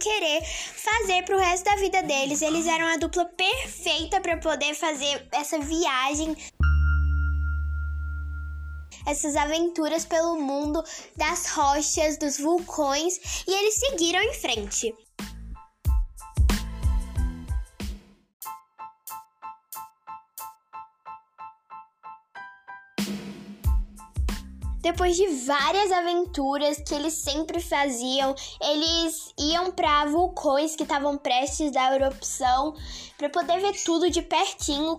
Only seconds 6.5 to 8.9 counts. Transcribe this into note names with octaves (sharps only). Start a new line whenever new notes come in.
D2 F6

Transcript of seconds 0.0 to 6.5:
querer fazer pro resto da vida deles. Eles eram a dupla perfeita para poder fazer essa viagem,